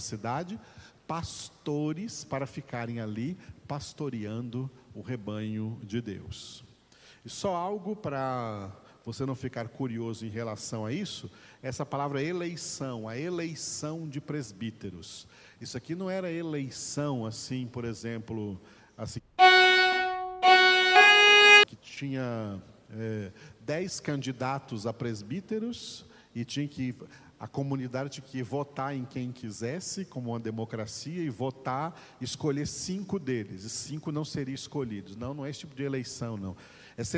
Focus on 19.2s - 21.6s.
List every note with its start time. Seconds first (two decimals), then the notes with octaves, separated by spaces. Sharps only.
19.40 F#4
20.44 F#4
20.96 G#4